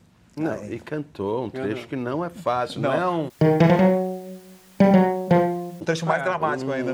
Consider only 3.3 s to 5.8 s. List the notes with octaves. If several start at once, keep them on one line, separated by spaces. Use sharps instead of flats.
D#3
E3
F3
F#3
G3
F#3
F3